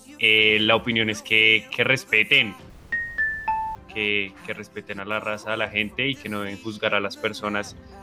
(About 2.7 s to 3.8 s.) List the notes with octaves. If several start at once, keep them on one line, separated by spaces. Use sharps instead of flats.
A#6
A6
A5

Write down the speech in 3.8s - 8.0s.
que, respeten a la raza, a la gente y que no deben juzgar a las personas